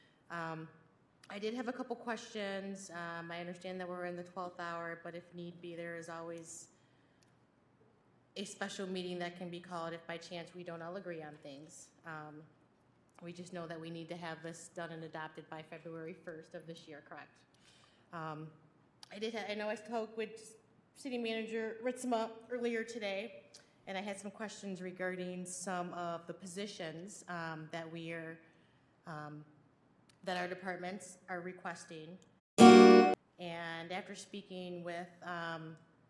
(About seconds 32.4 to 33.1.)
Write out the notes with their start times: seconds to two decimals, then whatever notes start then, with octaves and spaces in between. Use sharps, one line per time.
32.58 G3 A#3 D4 F#4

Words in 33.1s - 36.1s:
And after speaking with um,